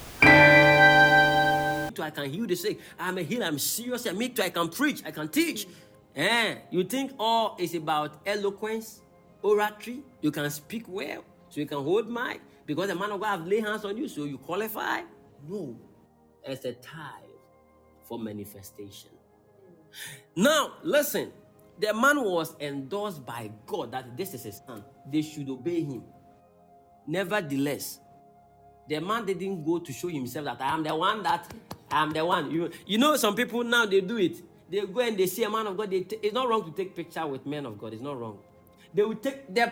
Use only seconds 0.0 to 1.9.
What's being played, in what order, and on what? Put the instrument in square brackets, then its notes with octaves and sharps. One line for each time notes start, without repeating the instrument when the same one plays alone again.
[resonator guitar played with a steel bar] D3 D4 [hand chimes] C4 D#4 [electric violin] G5 [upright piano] B6 D7